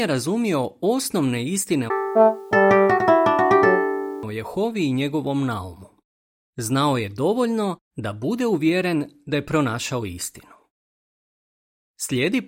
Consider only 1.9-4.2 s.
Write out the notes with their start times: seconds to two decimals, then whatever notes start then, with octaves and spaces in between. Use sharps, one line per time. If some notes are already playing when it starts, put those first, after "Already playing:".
Already playing: G4 A4
2.16 A3
2.52 G3 A4
2.71 G4
2.89 F#4
3.00 F#4
3.08 E4
3.26 D4
3.39 F#4
3.51 G4
3.62 F#3 A4